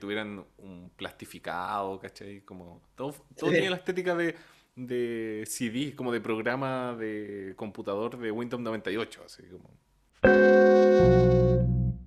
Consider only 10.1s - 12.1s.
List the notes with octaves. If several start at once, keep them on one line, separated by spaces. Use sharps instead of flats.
G#3 B3 C#4 F#4 C5 G6
B1 F3